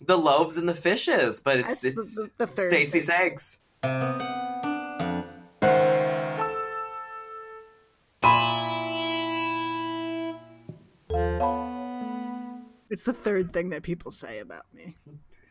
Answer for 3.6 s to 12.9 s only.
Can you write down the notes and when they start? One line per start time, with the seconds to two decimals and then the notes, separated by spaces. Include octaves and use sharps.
3.83 C3
4.01 B3
4.20 F#5
4.63 D4
4.99 F2
5.62 C#2 D#3 C5 E5 F#5
6.38 A4 A5 E6
8.24 A#2 E4 B5 D#7
11.10 D#2 F3 A4 F5
11.40 B3 C#5 F5 A5 B5
12.01 A3